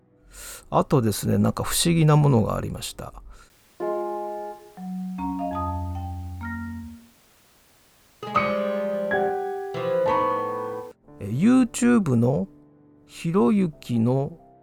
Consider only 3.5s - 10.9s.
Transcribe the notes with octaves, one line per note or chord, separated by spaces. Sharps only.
G#3 F4
F#3
D2 C#4 A#5
D#5 F5
F2 A5 D#6
G5
A#3 F6 A#6
G#3 G#4
F3 G3 G#3 D6 D#6 C#7
G4 F#5 G#6
E3 F3
A2 B3 D#4 A5 B5 C#6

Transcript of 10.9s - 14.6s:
え YouTube の ひろゆきの